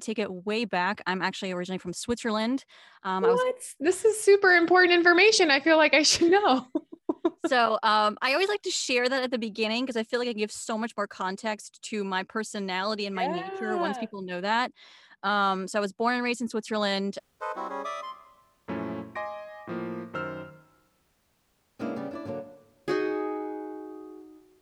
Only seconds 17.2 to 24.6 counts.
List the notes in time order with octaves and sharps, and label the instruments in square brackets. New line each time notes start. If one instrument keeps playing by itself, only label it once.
[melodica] A4 B4 C5 D#5
G3 C4 E4 F#4
G3 C#4 G#4
D5 E5 D6 D#6
C6
[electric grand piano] F#2 A#2 F3 A3 C#4 E4
D#5 G#5 C6 D6 A#6 D7
A2 F3 A#3
F#2 D#3 C5 E6 F6
[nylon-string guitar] C#3 G#3 A#3 B3 D4 E4
C#3 G3 B3 D5
D4 E4 D5
D3 F#3 A#3 C4 D4
[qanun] D#4 F#4 G#4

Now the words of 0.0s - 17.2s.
take it way back. I'm actually originally from Switzerland. Um, what? Was... This is super important information. I feel like I should know. so um, I always like to share that at the beginning because I feel like I give so much more context to my personality and my yeah. nature once people know that. Um, so I was born and raised in Switzerland.